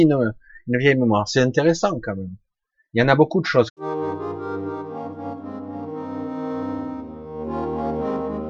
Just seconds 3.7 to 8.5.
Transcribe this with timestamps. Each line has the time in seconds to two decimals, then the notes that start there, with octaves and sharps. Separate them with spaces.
3.79 D#3 D#4 G4
3.98 G2 D#4 G4
4.18 G2 F4 G#4
4.37 G2 G4 A#4
4.56 D#3
4.63 D#4 G4
4.76 D#3
4.89 A#3 C#4
4.95 G2
5.14 G2 A#3 C#4
5.34 G2
5.40 G#3 C4
5.53 G2
5.66 A#3 C#4
5.73 D#3
5.92 G2 C4 D#4
6.11 D#3
6.31 D#3
6.50 G2
6.69 D#2
6.88 D#2
7.08 D#3
7.27 D#2
7.46 D#3 C#4 F4
7.66 D#2
7.72 A#3 C#4
7.85 D#3
7.98 G#3 C4
8.04 D#2
8.24 D#2 G#3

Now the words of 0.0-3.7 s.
une, une vieille mémoire. C'est intéressant quand même. Il y en a beaucoup de choses